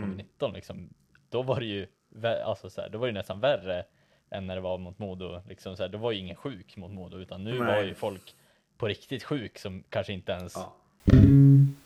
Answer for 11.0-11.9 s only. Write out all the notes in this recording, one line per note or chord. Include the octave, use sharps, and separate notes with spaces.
G2
C3
G#2
C#3